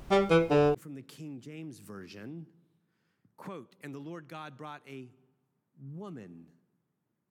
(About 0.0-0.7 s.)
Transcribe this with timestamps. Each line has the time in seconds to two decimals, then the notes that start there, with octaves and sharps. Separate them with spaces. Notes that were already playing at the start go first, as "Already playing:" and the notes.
0.11 G3
0.30 E3
0.51 D3